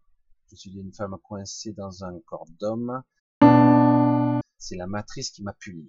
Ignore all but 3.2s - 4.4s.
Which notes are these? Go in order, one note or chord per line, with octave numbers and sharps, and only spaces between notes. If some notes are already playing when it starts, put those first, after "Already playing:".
B2 D4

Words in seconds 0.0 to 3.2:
Je suis une femme coincée dans un corps d'homme.